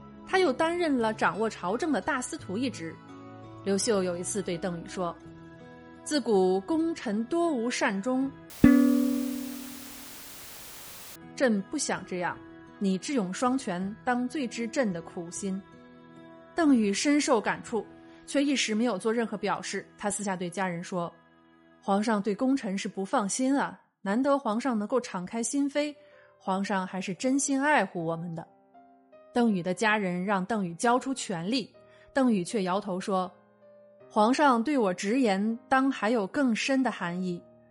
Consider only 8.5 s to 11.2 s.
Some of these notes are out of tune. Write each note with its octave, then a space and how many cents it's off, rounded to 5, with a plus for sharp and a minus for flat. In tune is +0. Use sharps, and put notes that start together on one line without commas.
B3 +0 D4 -45